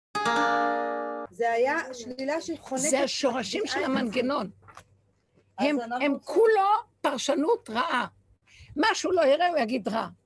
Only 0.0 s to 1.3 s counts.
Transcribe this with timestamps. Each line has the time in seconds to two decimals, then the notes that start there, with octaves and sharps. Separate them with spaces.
0.15 G#4
0.25 A#3
0.36 D4